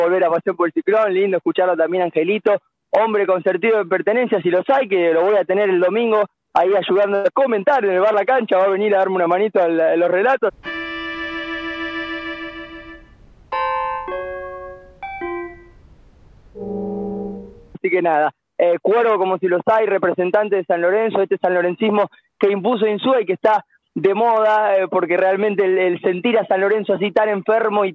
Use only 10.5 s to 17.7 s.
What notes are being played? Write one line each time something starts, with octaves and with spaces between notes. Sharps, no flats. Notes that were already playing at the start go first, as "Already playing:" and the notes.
E4 D5
C5 A5 A#5 C6
F#4 C#5
G5
F4
A2 G3 G#4 A#4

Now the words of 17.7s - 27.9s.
así que nada, eh, cuervo como si los hay, representante de San Lorenzo, este San Lorencismo que impuso Insúa y que está de moda, eh, porque realmente el, sentir a San Lorenzo así tan enfermo y